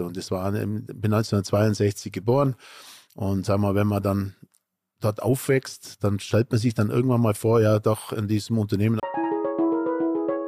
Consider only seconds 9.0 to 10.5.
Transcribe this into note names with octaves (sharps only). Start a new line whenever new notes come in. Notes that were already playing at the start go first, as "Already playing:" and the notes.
C#5 A#5
E4 G#5
A#5
G#4
C#5
E4
A#4
B4
E4
G#4
C#5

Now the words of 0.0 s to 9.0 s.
Und das war, bin 1962 geboren. Und sagen wir, wenn man dann dort aufwächst, dann stellt man sich dann irgendwann mal vor, ja doch in diesem Unternehmen